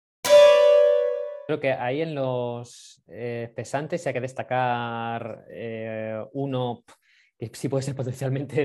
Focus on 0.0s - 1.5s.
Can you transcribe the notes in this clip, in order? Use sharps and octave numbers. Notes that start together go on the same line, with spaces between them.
B4 C#5 D5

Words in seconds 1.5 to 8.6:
creo que ahí en los eh, pesantes hay que destacar eh, uno que sí puede ser potencialmente